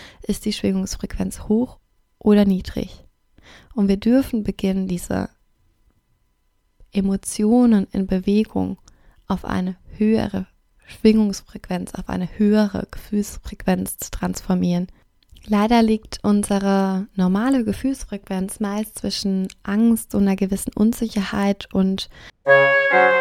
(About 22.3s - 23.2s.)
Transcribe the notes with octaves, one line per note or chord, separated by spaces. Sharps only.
C#3 C#5
F#3 C#4 C5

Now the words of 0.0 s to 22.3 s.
ist die Schwingungsfrequenz hoch oder niedrig. Und wir dürfen beginnen, diese Emotionen in Bewegung auf eine höhere Schwingungsfrequenz, auf eine höhere Gefühlsfrequenz zu transformieren. Leider liegt unsere normale Gefühlsfrequenz meist zwischen Angst und einer gewissen Unsicherheit und